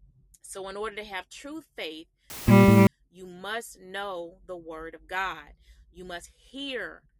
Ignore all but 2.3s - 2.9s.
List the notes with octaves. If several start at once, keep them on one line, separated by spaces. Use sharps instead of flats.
A#2 G3
A2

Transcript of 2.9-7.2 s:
you must know the word of God. You must hear